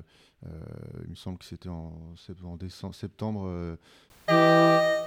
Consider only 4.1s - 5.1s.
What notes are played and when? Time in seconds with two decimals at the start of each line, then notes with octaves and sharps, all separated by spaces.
4.29 E3 G4 D#5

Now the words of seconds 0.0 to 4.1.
il me semble que c'était en, en septembre,